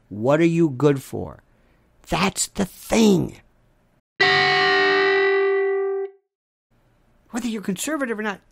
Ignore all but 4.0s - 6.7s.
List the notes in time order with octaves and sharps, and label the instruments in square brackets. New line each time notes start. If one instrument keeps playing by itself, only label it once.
[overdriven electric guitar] G4 F#5